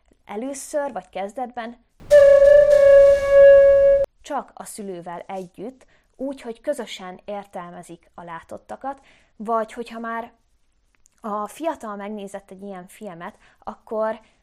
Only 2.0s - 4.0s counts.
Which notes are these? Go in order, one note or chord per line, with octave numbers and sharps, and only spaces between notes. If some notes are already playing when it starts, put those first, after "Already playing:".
D5
C#5
D5
C#5